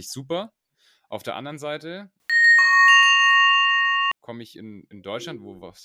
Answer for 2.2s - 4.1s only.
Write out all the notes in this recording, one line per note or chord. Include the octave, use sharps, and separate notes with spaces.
A#6
A#6
C#6
C#6
F7
F7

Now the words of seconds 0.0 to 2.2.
ich super. Auf der anderen Seite